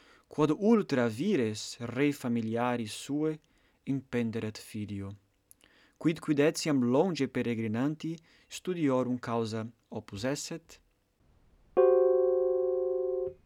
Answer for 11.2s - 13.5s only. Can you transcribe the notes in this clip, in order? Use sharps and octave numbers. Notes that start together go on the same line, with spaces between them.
F#4 G4 C5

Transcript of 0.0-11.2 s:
quod ultra vires re familiaris sue impenderet filio. Quid quid etiam longe peregrinanti studiorum causa opus esset?